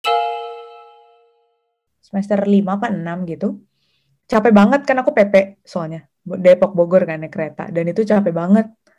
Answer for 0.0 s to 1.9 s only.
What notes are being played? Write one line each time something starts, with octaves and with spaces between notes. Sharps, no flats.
A#4 F5 G#5 E6 E7 F#7